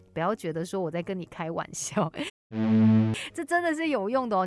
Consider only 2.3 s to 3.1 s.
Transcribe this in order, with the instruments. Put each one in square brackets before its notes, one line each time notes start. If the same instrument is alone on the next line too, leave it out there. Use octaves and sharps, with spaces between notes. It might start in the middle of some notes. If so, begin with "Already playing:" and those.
[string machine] A2